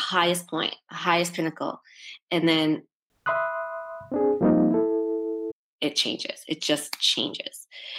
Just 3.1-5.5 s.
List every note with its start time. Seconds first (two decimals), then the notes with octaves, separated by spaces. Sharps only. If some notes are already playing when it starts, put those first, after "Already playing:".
3.26 E5 B5 C6 D#6 F#6
4.12 C4 D4 G#4
4.41 F3 G3 A#3 C4 D#4 F4
4.71 E4 A4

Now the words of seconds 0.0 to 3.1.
highest point, highest pinnacle. And then